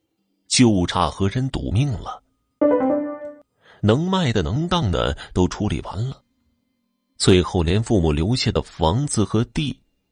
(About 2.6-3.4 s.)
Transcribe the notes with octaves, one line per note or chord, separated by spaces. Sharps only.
D4
B4
C4
D4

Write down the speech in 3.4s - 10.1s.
能卖的、能当的都处理完了，最后连父母留下的房子和地，